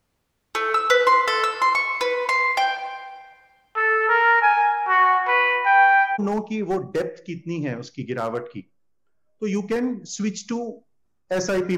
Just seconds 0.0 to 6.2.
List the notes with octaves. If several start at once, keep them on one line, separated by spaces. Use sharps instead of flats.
A3
E6
B4
C6
A4
E6
C6
C#6
B4
C6
G5
A4
A#4
G#5
F#4
B4
G5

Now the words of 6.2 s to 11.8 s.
नो कि वो डेप्थ कितनी है उसकी, गिरावट की तो you can switch to SIP